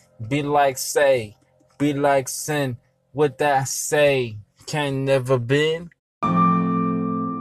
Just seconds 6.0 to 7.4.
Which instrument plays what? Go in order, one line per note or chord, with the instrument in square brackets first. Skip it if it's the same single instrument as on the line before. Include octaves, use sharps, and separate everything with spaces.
[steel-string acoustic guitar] A2 F3 A3 C4 [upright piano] D6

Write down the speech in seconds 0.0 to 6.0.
Be like say, be like sin. What that say? Can never been